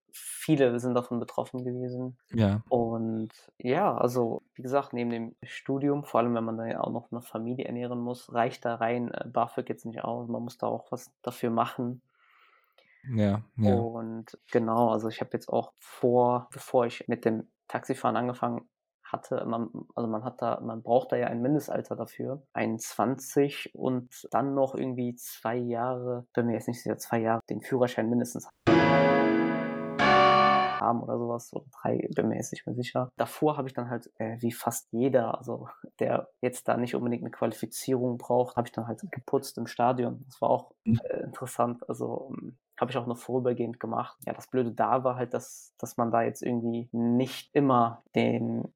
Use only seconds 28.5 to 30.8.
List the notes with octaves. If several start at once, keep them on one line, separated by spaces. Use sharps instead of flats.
G#1 C#3 E3 A#3
C#2 F#4 D5